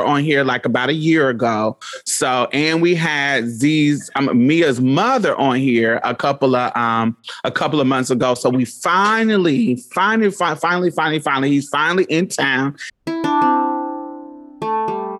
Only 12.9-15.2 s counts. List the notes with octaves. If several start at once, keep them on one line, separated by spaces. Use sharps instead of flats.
E4
D4
C4
A3
G3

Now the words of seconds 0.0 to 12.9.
on here like about a year ago. So and we had Z's um, Mia's mother on here a couple of um a couple of months ago. So we finally, finally, finally, finally, finally, he's finally in town.